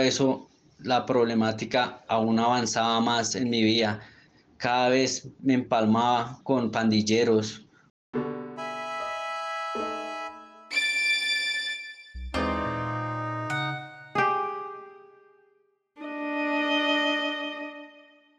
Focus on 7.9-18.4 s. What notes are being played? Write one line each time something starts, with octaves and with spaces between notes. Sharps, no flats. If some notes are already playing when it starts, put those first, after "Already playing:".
B2 D3 G3
E5 G#5 B5
D#5
A3 D#4
A6 D7
B1
D#2 E3 G#3 C4 D#4 F4 D5
A#2
C#3 F#5
G4 G#4
D4 D#5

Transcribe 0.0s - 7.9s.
eso, la problemática aún avanzaba más en mi vida. Cada vez me empalmaba con pandilleros,